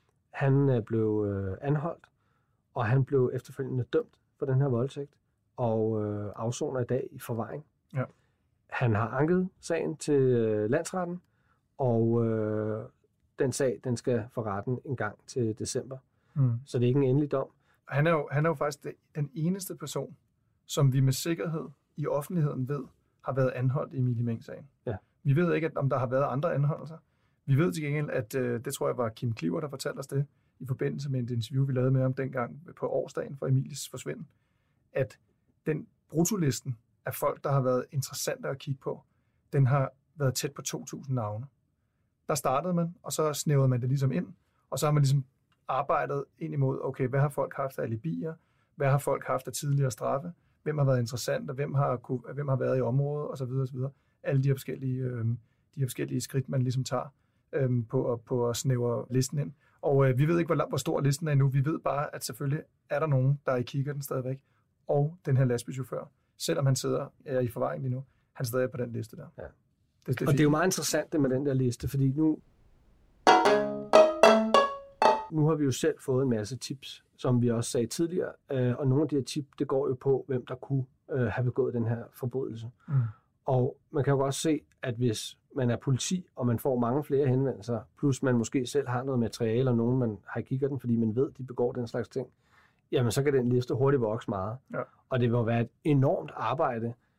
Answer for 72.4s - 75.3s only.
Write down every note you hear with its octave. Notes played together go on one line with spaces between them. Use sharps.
E4 F#4 A#4
C#3 G#3
E4 D#5
A3 A#3 E5
C#5
D#5 A5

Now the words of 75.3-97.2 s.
nu har vi jo selv fået en masse tips, som vi også sagde tidligere, øh, og nogle af de her tips, det går jo på, hvem der kunne øh, have begået den her forbrydelse. Mm. Og man kan jo godt se, at hvis man er politi, og man får mange flere henvendelser, plus man måske selv har noget materiale, og nogen man har kigget den, fordi man ved, de begår den slags ting, jamen så kan den liste hurtigt vokse meget. Ja. Og det vil være et enormt arbejde